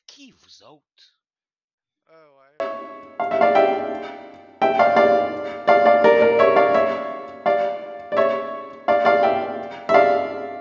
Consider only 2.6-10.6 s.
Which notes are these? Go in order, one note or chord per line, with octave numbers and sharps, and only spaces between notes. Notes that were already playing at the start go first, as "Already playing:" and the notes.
Already playing: C#5 E5
F5
E5
D5 F5
E5 G5
E5 G5
D5 F5
D5 F5
D5 F5
D5 F5
A#4 D5
A#4 D5
C#5 E5
D5 F5
C#5 E5
D5 F5
D5
C#5 E5
D5 F5
D5 F5
E5 G5
E5
D5 F5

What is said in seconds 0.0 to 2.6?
qui, vous autres? Ah ouais,